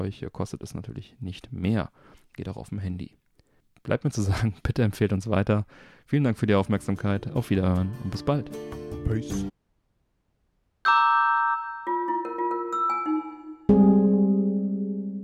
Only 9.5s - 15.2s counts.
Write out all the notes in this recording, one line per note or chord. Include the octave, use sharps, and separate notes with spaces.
A#5 D6 E6 G6
F4
E4
A#4
F4
A#4
E6
G#5
D#4
G3 G#3 C4 G#4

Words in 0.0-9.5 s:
euch, kostet es natürlich nicht mehr. Geht auch auf dem Handy. Bleibt mir zu sagen, bitte empfehlt uns weiter. Vielen Dank für die Aufmerksamkeit, auf Wiederhören und bis bald. Peace.